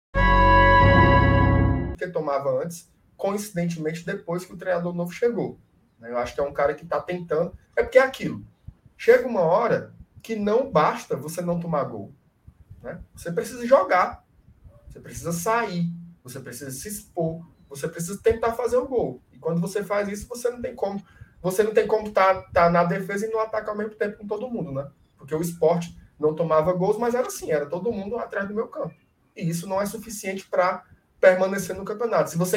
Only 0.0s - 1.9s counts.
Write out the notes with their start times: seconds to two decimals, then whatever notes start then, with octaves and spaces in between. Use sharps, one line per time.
0.15 F#1 C#5 B5
0.80 G1 C2 F2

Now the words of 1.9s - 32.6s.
que tomava antes, coincidentemente depois que o treinador novo chegou. Né? Eu acho que é um cara que está tentando. É porque é aquilo. Chega uma hora que não basta você não tomar gol. Né? Você precisa jogar. Você precisa sair. Você precisa se expor. Você precisa tentar fazer o gol. E quando você faz isso, você não tem como. Você não tem como estar tá, tá na defesa e não atacar ao mesmo tempo com todo mundo, né? Porque o esporte não tomava gols, mas era assim, era todo mundo atrás do meu campo. E isso não é suficiente para permanecer no campeonato. Se você